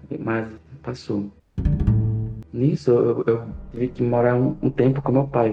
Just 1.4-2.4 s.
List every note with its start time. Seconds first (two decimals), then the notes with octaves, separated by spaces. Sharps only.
1.58 F2
1.65 D3
1.72 E2
1.80 C#3
1.87 A2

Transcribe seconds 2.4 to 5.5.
Nisso, eu, eu tive que morar um, um tempo com meu pai.